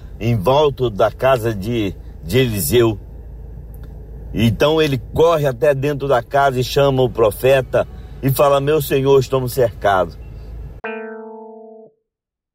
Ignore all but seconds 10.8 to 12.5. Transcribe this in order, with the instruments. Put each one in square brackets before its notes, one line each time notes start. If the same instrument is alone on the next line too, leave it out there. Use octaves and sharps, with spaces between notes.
[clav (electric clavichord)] A3 A#3